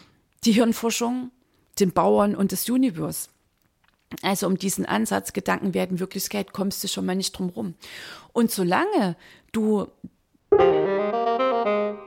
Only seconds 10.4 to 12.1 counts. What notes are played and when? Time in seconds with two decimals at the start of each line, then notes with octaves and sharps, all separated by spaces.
10.52 G#4
10.59 F3 G4
10.72 D#3
10.86 G3
10.99 G#3
11.13 A#3
11.26 A#3
11.39 C4
11.52 A#3
11.65 G#3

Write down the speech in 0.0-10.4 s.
Die Hirnforschung, den Bauern und das Universe. Also um diesen Ansatz, Gedanken werden Wirklichkeit, kommst du schon mal nicht drum rum. Und solange du